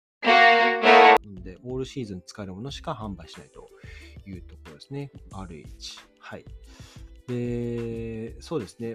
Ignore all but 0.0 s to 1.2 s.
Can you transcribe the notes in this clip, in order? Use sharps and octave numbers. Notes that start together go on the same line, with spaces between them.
A#3 F#4
A3 A#3 D#4 E4 C#5 F#5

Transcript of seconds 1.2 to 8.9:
なので、オールシーズン使えるものしか販売しないというところですね。RH。はい。で、そうですね。